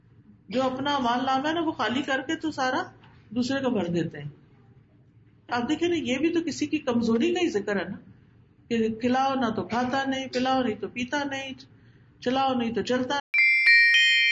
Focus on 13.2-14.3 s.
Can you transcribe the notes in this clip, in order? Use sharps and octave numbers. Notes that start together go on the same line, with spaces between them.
D7
C7
A#6 D7
D#7 G7